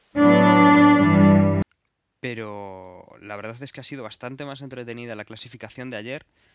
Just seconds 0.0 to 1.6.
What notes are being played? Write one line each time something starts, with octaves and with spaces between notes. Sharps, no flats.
A2 F#3 B3 D4
G2 E3 G3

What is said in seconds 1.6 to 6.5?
Pero la verdad es que ha sido bastante más entretenida la clasificación de ayer